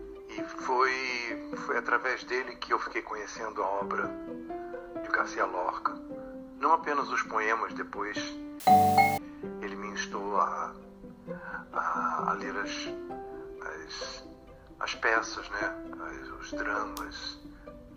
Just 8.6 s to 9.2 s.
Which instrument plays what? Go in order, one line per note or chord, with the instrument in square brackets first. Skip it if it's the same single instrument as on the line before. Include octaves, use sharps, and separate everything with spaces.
[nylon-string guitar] G2 D3 A3 [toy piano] F#5
[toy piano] G5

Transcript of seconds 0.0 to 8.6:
E foi, foi através dele que eu fiquei conhecendo a obra de Garcia Lorca. Não apenas os poemas, depois